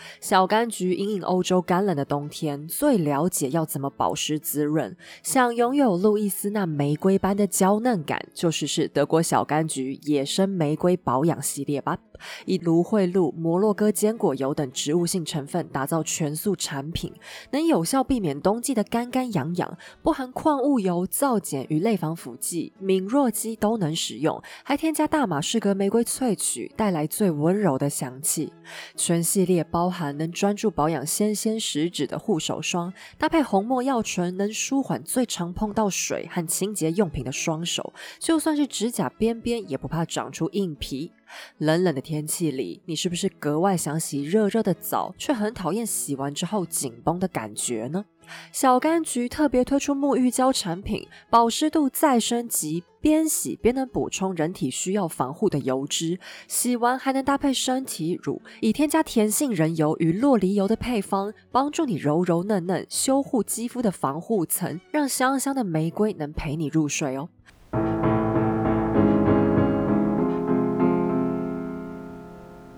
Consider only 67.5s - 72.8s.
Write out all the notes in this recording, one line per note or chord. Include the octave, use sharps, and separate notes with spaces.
A#1 A2 E3
A#1 A2 E3
A#1 A2 E3
A#1 A2 E3
G#1 G#2 E3 G#3 C#4
G#1 G#2 E3 G#3 C#4
G#1 G#2 E3 G#3 C#4
G#1 G#2 E3 G#3 C#4
C3 F3 G#3
C3 F3 G#3
C3 F3 G#3
C3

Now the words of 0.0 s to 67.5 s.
小柑橘因应欧洲干冷的冬天，最了解要怎么保湿滋润。想拥有路易斯那玫瑰般的娇嫩感，就试试德国小柑橘野生玫瑰保养系列吧。以芦荟露、摩洛哥坚果油等植物性成分打造全素产品，能有效避免冬季的干干痒痒。不含矿物油、皂碱与类防腐剂，敏弱肌都能使用。还添加大马士革玫瑰萃取，带来最温柔的香气。全系列包含能专注保养纤纤十指的护手霜，搭配红墨药醇，能舒缓最常碰到水和清洁用品的双手。就算是指甲边边，也不怕长出硬皮。冷冷的天气里，你是不是格外想洗热热的澡，却很讨厌洗完之后紧绷的感觉呢？小柑橘特别推出沐浴胶产品，保湿度再升级。边洗边能补充人体需要防护的油脂，洗完还能搭配身体乳，以添加甜杏仁油与洛梨油的配方，帮助你柔柔嫩嫩，修护肌肤的防护层，让香香的玫瑰能陪你入睡哦。